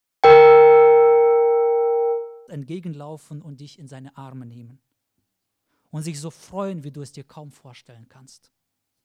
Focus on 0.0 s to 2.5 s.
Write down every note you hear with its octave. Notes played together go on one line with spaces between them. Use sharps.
A#4 G5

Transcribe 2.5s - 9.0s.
entgegenlaufen und dich in seine Arme nehmen und sich so freuen, wie du es dir kaum vorstellen kannst.